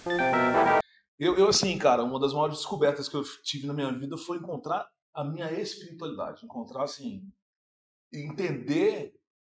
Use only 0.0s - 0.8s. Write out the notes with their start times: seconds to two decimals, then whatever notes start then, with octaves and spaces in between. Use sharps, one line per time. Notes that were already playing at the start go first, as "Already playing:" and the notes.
0.06 F3 A6
0.19 C3 G5
0.32 B2 A#4 E5
0.54 E3 G3 A3 B3 E4 G4
0.66 A3 D#4 G4 A#4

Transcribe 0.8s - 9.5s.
Eu, eu, assim, cara, uma das maiores descobertas que eu tive na minha vida foi encontrar a minha espiritualidade. Encontrar, assim, entender